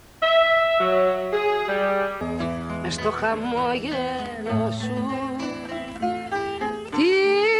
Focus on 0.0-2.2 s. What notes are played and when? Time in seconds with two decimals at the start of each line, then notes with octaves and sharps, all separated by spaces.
0.23 E5
0.80 F#3
1.32 G#4
1.68 G3